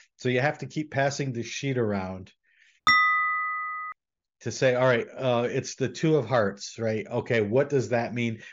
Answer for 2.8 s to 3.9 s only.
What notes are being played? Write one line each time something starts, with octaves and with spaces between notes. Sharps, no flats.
D#6 B6